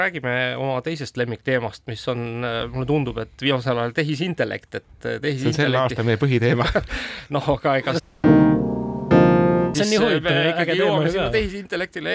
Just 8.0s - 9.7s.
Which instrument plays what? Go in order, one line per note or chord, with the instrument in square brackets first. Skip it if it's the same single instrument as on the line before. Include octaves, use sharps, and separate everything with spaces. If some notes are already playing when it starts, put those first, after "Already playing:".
[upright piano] D2 C3 G3 A#3 D#4 [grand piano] D#3
[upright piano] D2 C3 G3 A#3 D#4 [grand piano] F3